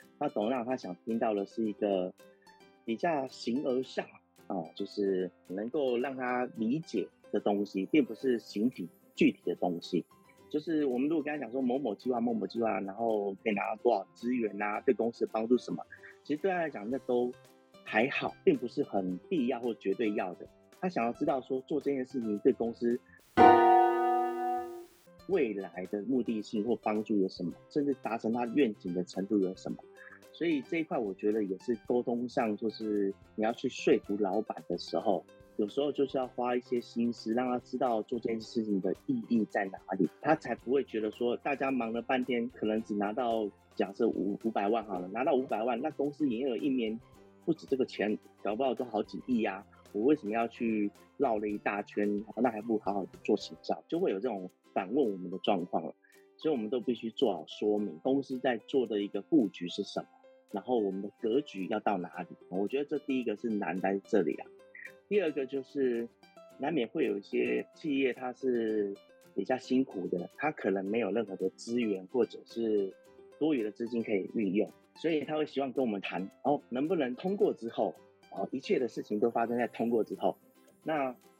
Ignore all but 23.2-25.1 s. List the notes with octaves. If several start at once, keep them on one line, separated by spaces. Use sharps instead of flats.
B3 F4 G4 A#4